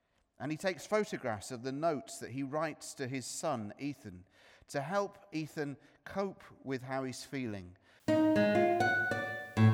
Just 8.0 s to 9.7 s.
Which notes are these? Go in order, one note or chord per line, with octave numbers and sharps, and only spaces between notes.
D#4
G#3
F4
F#5
D5
A2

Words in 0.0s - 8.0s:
And he takes photographs of the notes that he writes to his son, Ethan, to help Ethan cope with how he's feeling,